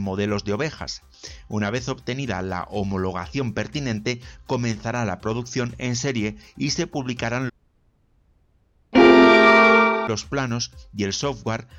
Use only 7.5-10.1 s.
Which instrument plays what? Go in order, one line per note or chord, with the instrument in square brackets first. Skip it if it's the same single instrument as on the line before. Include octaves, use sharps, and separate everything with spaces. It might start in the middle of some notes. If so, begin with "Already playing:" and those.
[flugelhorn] A3 [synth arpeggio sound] C4 F4 G#4 [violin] G4 D6 [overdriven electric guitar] A#4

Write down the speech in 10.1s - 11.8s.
los planos y el software